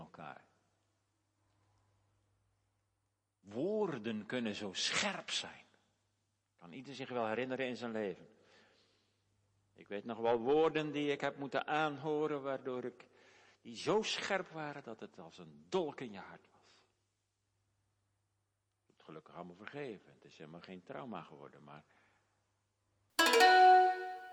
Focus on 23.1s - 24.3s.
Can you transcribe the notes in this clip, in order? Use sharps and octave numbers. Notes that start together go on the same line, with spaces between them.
E4
B3
A#4
F#4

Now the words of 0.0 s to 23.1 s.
elkaar. Woorden kunnen zo scherp zijn. Kan ieder zich wel herinneren in zijn leven. Ik weet nog wel woorden die ik heb moeten aanhoren, waardoor ik, die zo scherp waren dat het als een dolk in je hart was. Het gelukkig allemaal vergeven. Het is helemaal geen trauma geworden, maar